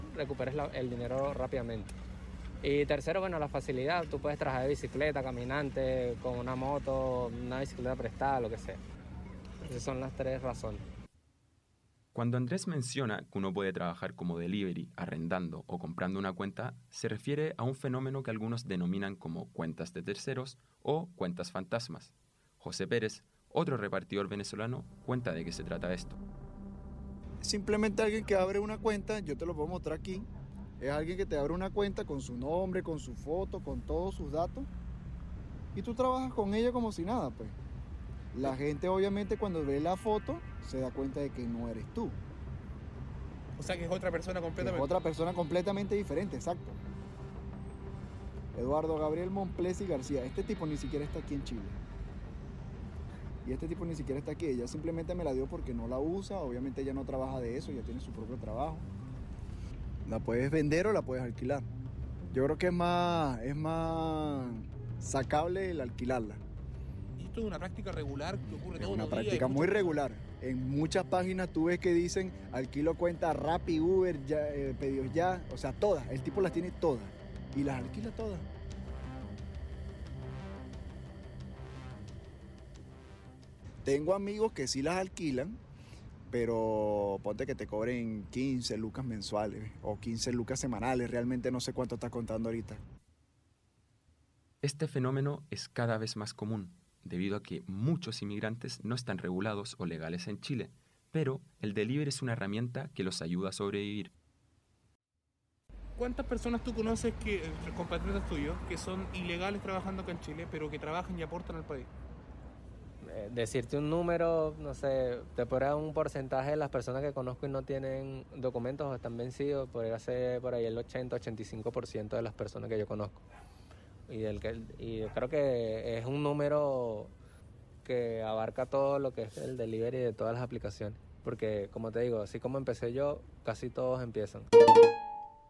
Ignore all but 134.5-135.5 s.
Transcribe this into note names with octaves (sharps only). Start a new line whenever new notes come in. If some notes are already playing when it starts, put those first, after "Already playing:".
A#4
D5
A5
A#4
G#5